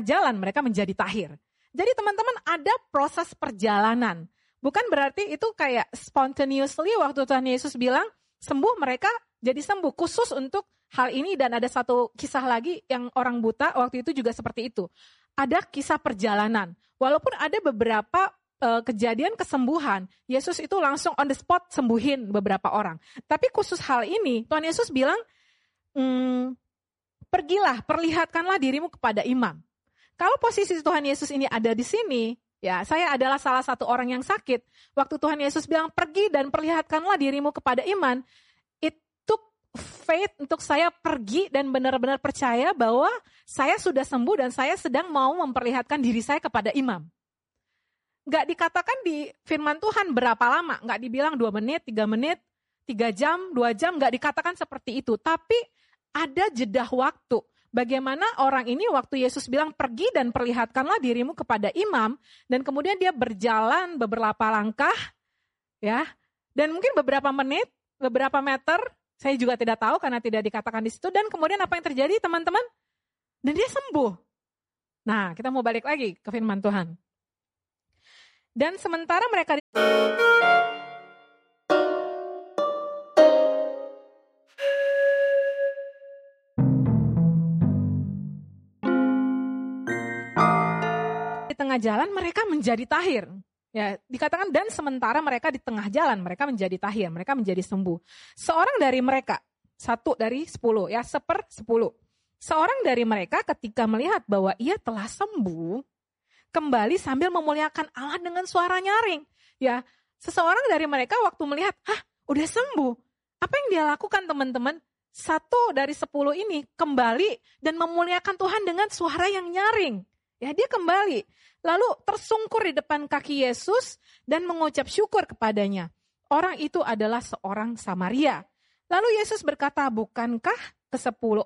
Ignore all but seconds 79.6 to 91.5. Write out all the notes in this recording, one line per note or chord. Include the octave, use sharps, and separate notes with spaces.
G#3 A3 C#4 F#4 A#4 D#5
A#4
D3 F#3 F5
D#4 F4 F#4 D5
D5
C#4 D#4 G#4 C5 D#5
C#5
C3 D#3 G3 C4
D1 A#2 D#3 A3
E3
G2 D3 G3 B3
G#3 C4 F4
A#2 G6 A#6 C7
A1 E3 D6 D#6 C7
A4 F5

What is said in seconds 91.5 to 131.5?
di tengah jalan, mereka menjadi tahir. Ya, dikatakan dan sementara mereka di tengah jalan, mereka menjadi tahir, mereka menjadi sembuh. Seorang dari mereka, satu dari sepuluh, ya seper sepuluh. Seorang dari mereka ketika melihat bahwa ia telah sembuh, kembali sambil memuliakan Allah dengan suara nyaring. Ya, Seseorang dari mereka waktu melihat, hah udah sembuh. Apa yang dia lakukan teman-teman? Satu dari sepuluh ini kembali dan memuliakan Tuhan dengan suara yang nyaring. Ya dia kembali. Lalu tersungkur di depan kaki Yesus dan mengucap syukur kepadanya. Orang itu adalah seorang Samaria. Lalu Yesus berkata, bukankah ke sepuluh